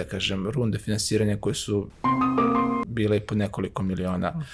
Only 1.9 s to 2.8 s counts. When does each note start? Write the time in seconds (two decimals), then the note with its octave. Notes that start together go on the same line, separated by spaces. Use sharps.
2.04 C3 C6
2.21 D#6
2.38 A#3 D6
2.55 C6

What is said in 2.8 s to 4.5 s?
bile i po nekoliko miliona